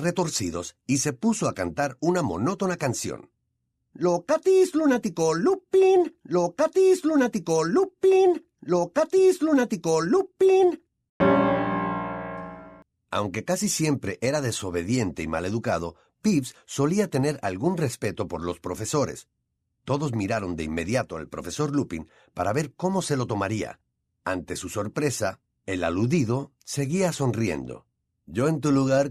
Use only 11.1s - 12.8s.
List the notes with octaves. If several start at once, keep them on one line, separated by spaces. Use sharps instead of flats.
A#1 G3 C#4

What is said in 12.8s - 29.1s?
Aunque casi siempre era desobediente y maleducado, Pibbs solía tener algún respeto por los profesores. Todos miraron de inmediato al profesor Lupin para ver cómo se lo tomaría. Ante su sorpresa, el aludido seguía sonriendo. Yo en tu lugar